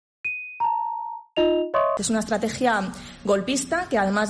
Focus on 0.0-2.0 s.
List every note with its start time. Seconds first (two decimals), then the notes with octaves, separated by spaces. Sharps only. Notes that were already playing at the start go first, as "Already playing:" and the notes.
0.25 D#7
0.60 A5 A#5
1.37 D#4 F4 D#5 F7
1.74 C#5 D#5 E5 C6 C#6 D#6